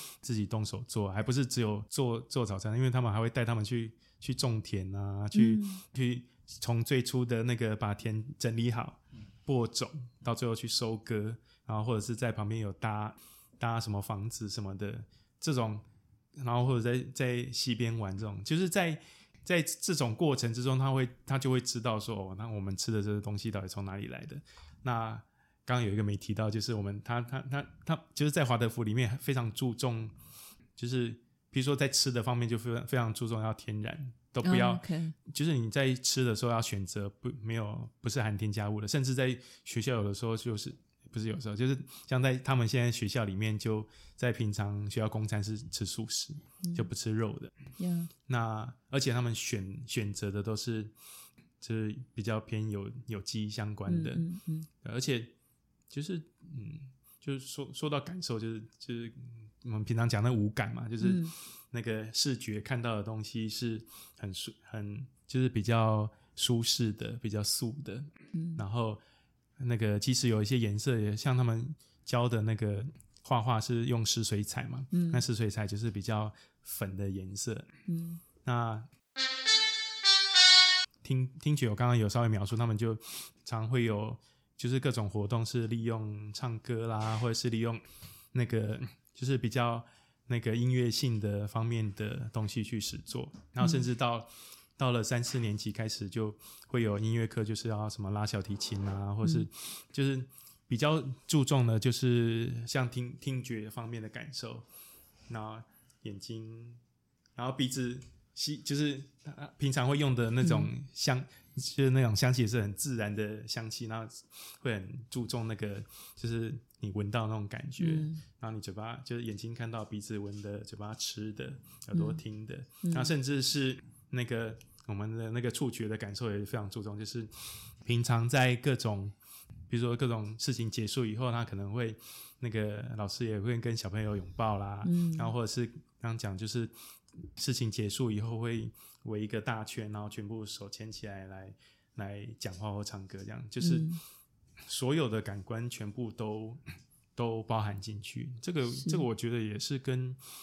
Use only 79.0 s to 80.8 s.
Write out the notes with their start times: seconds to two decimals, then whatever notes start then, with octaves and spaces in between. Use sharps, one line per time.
79.17 C4
79.46 A4
80.05 G4
80.35 F#4